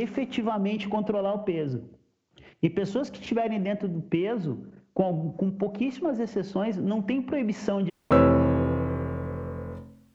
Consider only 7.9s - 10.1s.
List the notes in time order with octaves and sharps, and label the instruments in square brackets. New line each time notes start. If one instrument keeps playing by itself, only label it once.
[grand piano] F1 C3 E3 B4 C#5 E6